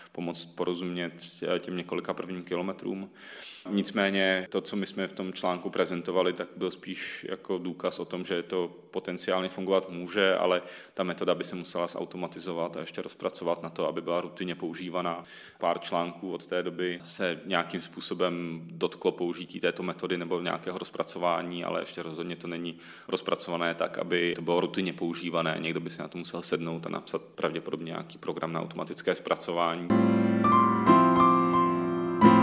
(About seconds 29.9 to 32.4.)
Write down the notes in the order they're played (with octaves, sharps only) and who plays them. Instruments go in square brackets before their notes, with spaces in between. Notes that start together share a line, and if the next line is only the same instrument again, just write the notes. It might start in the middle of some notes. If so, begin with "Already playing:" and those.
Already playing: [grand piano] A2 G3 C4 F4
D6
C6
F3 C4 E4 C6
C6
D6
C6
A2 F3 C4 B5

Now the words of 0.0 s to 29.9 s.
pomoct porozumět těm několika prvním kilometrům. Nicméně to, co my jsme v tom článku prezentovali, tak byl spíš jako důkaz o tom, že to potenciálně fungovat může, ale ta metoda by se musela zautomatizovat a ještě rozpracovat na to, aby byla rutině používaná. Pár článků od té doby se nějakým způsobem dotklo použití této metody nebo nějakého rozpracování, ale ještě rozhodně to není rozpracované tak, aby to bylo rutině používané. Někdo by se na to musel sednout a napsat pravděpodobně nějaký program na automatické zpracování